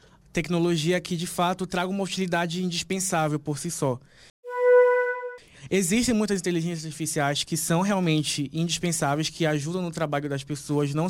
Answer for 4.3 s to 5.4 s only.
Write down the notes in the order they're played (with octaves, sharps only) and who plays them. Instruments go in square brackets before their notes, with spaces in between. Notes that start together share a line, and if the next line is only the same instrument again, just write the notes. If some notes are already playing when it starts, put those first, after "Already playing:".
[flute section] B4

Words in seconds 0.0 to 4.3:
tecnologia que de fato traga uma utilidade indispensável por si só.